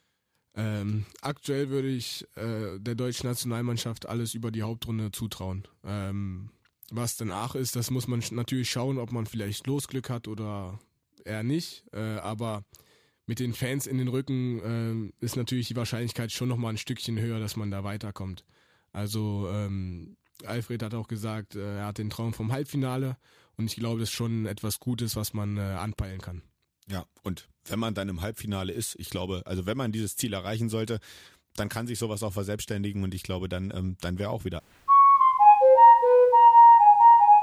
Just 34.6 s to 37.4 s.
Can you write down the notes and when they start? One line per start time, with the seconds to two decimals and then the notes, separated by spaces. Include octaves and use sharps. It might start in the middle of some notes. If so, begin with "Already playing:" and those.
34.89 C#6
35.19 C6
35.39 G#5
35.61 C5
35.77 A#5
36.02 B4
36.32 A#5
36.51 A#5
36.80 G#5
36.99 A#5
37.20 G#5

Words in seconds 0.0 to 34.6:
Ähm, aktuell würde ich äh, der deutschen Nationalmannschaft alles über die Hauptrunde zutrauen. Ähm, was danach ist, das muss man natürlich schauen, ob man vielleicht Losglück hat oder eher nicht. Äh, aber mit den Fans in den Rücken äh, ist natürlich die Wahrscheinlichkeit schon nochmal ein Stückchen höher, dass man da weiterkommt. Also ähm, Alfred hat auch gesagt, äh, er hat den Traum vom Halbfinale und ich glaube, das ist schon etwas Gutes, was man äh, anpeilen kann. Ja, und wenn man dann im Halbfinale ist, ich glaube, also wenn man dieses Ziel erreichen sollte, dann kann sich sowas auch verselbstständigen und ich glaube, dann, ähm, dann wäre auch wieder